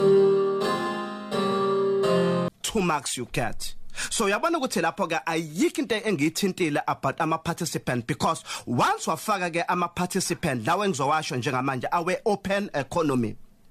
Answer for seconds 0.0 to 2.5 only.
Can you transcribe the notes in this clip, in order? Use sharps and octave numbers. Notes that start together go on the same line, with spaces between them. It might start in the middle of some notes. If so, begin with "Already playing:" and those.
Already playing: D#3 G3 A#3
G#3 C4 F4 G#4
C#3 G3 A#3
C3 F3 G#3 D#4